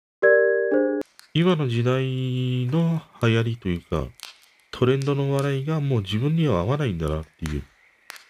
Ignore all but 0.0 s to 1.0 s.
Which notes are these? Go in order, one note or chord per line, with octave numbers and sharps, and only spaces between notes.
G4 A#4 D5 G#6
D4 G#4 C5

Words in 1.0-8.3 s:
今の時代の流行りというか、トレンドの笑いがもう自分には合わないんだなっていう、